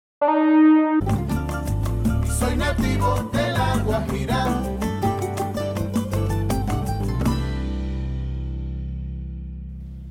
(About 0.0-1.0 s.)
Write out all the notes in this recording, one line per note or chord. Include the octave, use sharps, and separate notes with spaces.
D4
D#4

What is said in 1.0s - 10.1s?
de la Guajira.